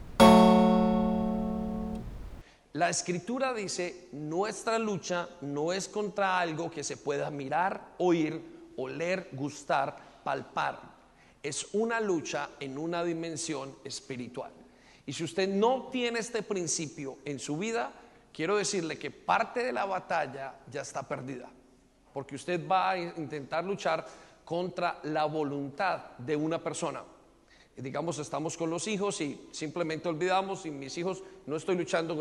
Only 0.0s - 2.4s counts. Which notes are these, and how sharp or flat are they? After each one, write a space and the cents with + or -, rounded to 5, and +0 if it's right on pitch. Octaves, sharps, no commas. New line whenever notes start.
F#3 -20 A3 +0 C#6 +0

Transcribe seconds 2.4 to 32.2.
La escritura dice, nuestra lucha no es contra algo que se pueda mirar, oír, oler, gustar, palpar. Es una lucha en una dimensión espiritual. Y si usted no tiene este principio en su vida, quiero decirle que parte de la batalla ya está perdida. Porque usted va a intentar luchar contra la voluntad de una persona digamos, estamos con los hijos y simplemente olvidamos y mis hijos, no estoy luchando en